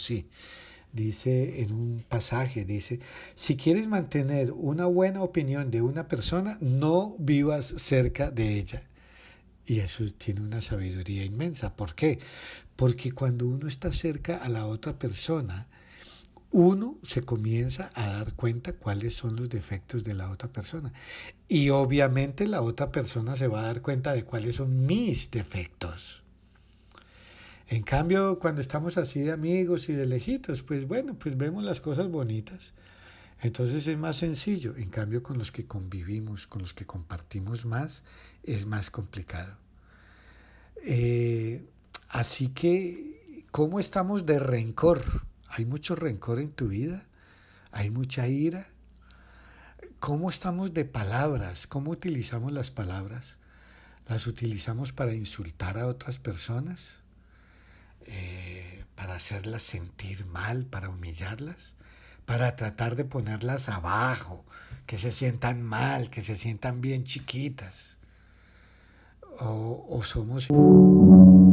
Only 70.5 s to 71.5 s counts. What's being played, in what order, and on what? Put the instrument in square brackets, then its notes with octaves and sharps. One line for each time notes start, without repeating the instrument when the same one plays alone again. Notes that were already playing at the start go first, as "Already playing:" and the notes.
Already playing: [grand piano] D3
F#3
F#2